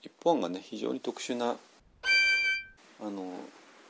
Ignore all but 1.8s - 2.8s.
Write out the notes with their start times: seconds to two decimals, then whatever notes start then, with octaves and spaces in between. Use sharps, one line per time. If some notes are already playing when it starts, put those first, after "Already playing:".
2.04 G6 D7